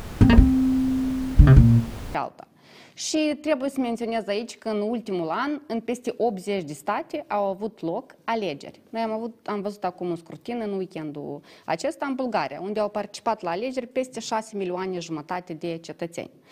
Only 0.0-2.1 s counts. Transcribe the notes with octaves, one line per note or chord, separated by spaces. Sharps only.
C4
A#3
C4
D3
C3
A#2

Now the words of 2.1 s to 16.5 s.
alta. Și trebuie să menționez aici că în ultimul an, în peste 80 de state au avut loc alegeri. Noi am, avut, am văzut acum un scrutin în weekendul acesta în Bulgaria, unde au participat la alegeri peste 6 milioane jumătate de cetățeni.